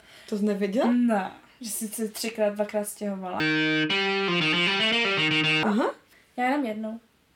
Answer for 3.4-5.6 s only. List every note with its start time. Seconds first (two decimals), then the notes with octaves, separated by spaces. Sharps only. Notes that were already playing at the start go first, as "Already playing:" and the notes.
Already playing: D#3
3.90 G3
4.28 F3
4.41 D#3
4.54 F3
4.67 G3
4.80 A3
4.92 A#3
5.05 G3
5.17 D#3
5.31 D#3
5.44 D#3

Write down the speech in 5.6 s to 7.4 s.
Aha. Já jenom jednou.